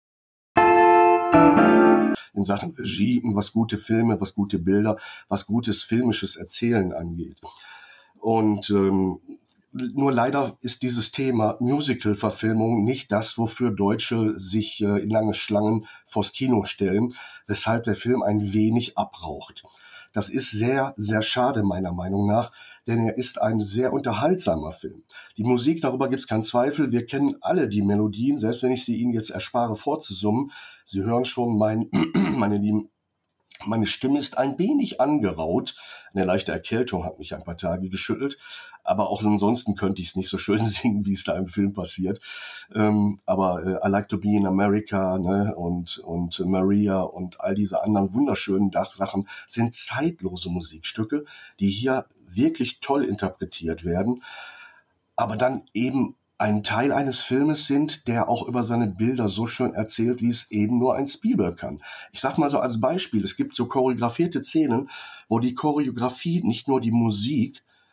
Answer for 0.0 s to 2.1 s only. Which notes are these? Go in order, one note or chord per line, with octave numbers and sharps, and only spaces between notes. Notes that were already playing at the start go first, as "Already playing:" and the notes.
F4 A4
E3 D4 E4 E6
A3 C#4 D#4 F4 G4